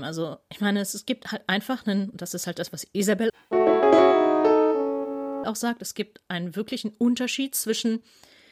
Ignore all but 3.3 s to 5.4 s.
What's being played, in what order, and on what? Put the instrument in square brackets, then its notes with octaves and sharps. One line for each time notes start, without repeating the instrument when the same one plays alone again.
[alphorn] A3 [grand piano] F#4
[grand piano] E4
[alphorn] C#4 [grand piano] G#4
[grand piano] E4
F#4
[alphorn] D#4
[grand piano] A4
[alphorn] C#4
C#4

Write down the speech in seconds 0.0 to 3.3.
Also, ich meine, es, es gibt halt einfach einen, das ist halt das, was Isabel